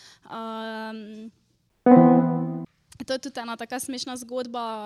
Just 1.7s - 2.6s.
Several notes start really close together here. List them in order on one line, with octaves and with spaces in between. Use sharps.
B3 C4 E3